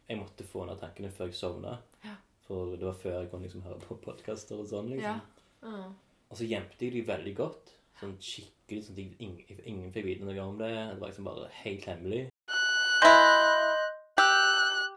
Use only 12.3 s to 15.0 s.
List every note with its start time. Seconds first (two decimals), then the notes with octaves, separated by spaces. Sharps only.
12.51 F#6
13.02 E3 E4 D#5 C6 G6
14.18 G4 E6 F#6 G6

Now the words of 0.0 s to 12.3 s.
Jeg måtte få ned tankene før jeg sovna. Ja. For det var før jeg kunne liksom høre på podkaster og sånn. liksom. Ja. Uh. Og så gjemte jeg de veldig godt. Sånn skikkelig sånn at ingen, ingen fikk vite noe om det. Det var liksom bare helt hemmelig.